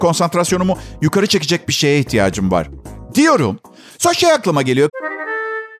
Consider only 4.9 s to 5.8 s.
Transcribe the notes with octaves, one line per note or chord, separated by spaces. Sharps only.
C5
D#4
G4
D#4
A4